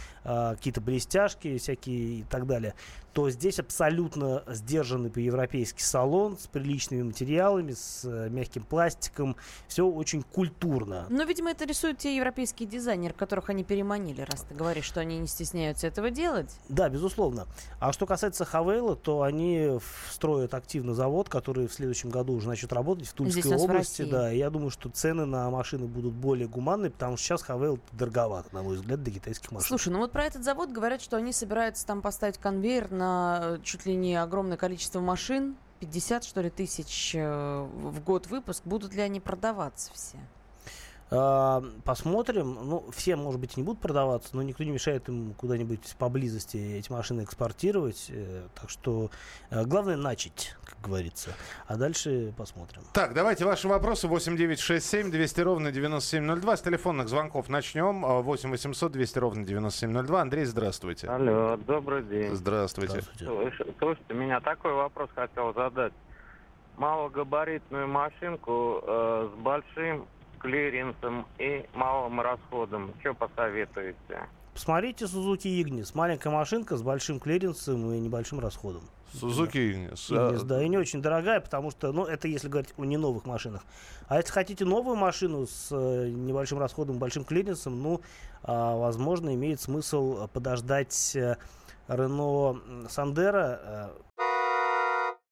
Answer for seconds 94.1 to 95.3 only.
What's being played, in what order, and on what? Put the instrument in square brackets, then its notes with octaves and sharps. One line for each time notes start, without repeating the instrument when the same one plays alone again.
[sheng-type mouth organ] F#4 A#4 B4 F5 A#5 D#6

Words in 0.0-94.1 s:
э, какие-то блестяшки всякие и так далее, то здесь абсолютно сдержанный по-европейски салон с приличными материалами, с э, мягким пластиком. Все очень культурно. Но, видимо, это рисуют те европейские дизайнеры, которых они переманили, раз ты говоришь, что они не стесняются этого делать. Да, безусловно. А что касается Хавейла, то они строят активно завод, который в следующем году уже начнет работать в Тульской области. Да, и я думаю, что цены на машины будут более гуманные, потому что сейчас Хавейл дороговато, на мой взгляд, для китайских машин. Слушай, ну вот про этот завод говорят, что они собираются там поставить конвейер на э, чуть ли не огромное количество машин, 50, что ли, тысяч э, в год выпуск. Будут ли они продаваться все? А, посмотрим. Ну, все, может быть, не будут продаваться, но никто не мешает им куда-нибудь поблизости эти машины экспортировать. Э, так что э, главное начать, как говорится. А дальше посмотрим. Так, давайте ваши вопросы. 8967 200 ровно 9702. С телефонных звонков начнем. 8 800 200 ровно 9702. Андрей, здравствуйте. Алло, добрый день. Здравствуйте. Здравствуйте. Слушайте, меня такой вопрос хотел задать. Малогабаритную машинку э, с большим клиренсом и малым расходом. Что посоветуете? Посмотрите Suzuki Ignis. Маленькая машинка с большим клиренсом и небольшим расходом. Сузуки Игнис. Ignis, да, и не очень дорогая, потому что, ну, это если говорить о не новых машинах. А если хотите новую машину с э, небольшим расходом, большим клиренсом, ну, а, возможно, имеет смысл подождать э, Renault Sandero, э,